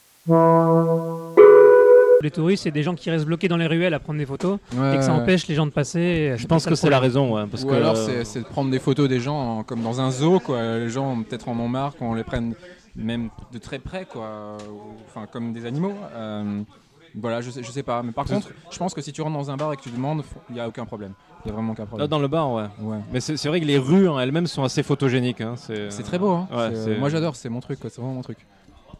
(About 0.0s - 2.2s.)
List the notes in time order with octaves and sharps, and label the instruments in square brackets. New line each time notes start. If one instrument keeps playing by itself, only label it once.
[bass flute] E3
[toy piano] F#4 G#4 A4 [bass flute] B4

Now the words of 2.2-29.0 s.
les touristes et des gens qui restent bloqués dans les ruelles à prendre des photos Ouais, et que ça empêche les gens de passer. et je pense que c'est la raison. ouais, parce Ou que, alors euh, c'est c'est de prendre des photos des gens en- comme dans un zoo, quoi. Les gens peut-être en ont marre qu'on les prenne même de très près, quoi. Ou- Enfin, comme des animaux. Euh, voilà, je sais, je sais pas. Mais par contre, je pense que si tu rentres dans un bar et que tu demandes, il y a aucun problème. Il y a vraiment aucun Là, problème. dans le bar, ouais. Ouais. Mais c'est c'est vrai que les rues en elles-mêmes sont assez photogéniques. hein, C'est C'est très beau, hein. Ouais, Moi j'adore, c'est mon truc. C'est vraiment mon truc.